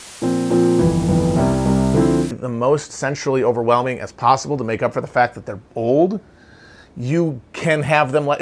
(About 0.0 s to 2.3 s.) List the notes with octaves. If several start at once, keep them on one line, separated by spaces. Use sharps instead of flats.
A#2 F3 C4
A#2 F3 C4
G1 F2 E3
G1 F2 E3
C2 C3 G3
C2 C3 G3
D3 F3 C4 E4